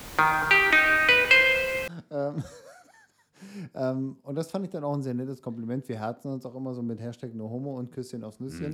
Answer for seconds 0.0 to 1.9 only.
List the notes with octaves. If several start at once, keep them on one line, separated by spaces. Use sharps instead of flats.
D#3
G4
D#4
B4
C5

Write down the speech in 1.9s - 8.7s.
Ähm, ähm, und das fand ich dann auch ein sehr nettes Kompliment. Wir herzen uns auch immer so mit Hashtag No Homo und Küsschen aufs Nüsschen.